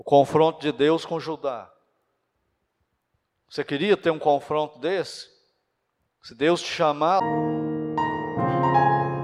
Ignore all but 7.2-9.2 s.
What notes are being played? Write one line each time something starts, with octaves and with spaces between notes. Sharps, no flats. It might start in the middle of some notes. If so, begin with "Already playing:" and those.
Already playing: D#3 A#3 A#5
A#5
C#3 F3 C4
A#5
G#5